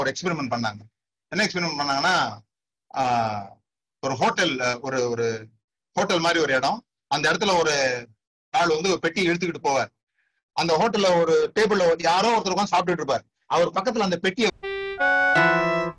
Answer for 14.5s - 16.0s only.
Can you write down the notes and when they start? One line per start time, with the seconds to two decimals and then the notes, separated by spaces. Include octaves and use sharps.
14.63 G4
15.00 C#4 F#5
15.35 E3 F3 E5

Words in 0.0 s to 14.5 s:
ஒரு எக்ஸ்பெரிமெண்ட் பண்ணாங்க. என்ன எக்ஸ்பெரிமெண்ட் பண்ணாங்கன்னா ஒரு ஹோட்டல் ஒரு ஒரு ஹோட்டல் மாதிரி ஒரு இடம். அந்த இடத்துல ஒரு ஆள் வந்து ஒரு பெட்டி எடுத்துக்கிட்டு போவார். அந்த ஹோட்டல்ல ஒரு டேபிள்ல யாரோ ஒருத்தர் உட்காந்து சாப்பிட்டுட்டு இருப்பார். அவர் பக்கத்துல அந்த பெட்டியை